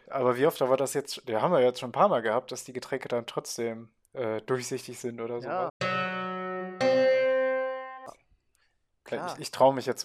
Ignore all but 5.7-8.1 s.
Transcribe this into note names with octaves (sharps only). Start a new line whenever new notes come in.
F#3
C4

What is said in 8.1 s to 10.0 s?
sowas. Klar. Ich, ich traue mich jetzt